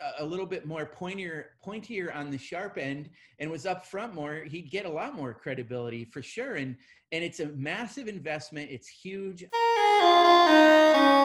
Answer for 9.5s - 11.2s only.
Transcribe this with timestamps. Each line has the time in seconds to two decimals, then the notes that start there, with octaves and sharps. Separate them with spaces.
9.53 A#4
9.77 G#4
10.00 F4
10.24 F4
10.47 D#4
10.94 C#4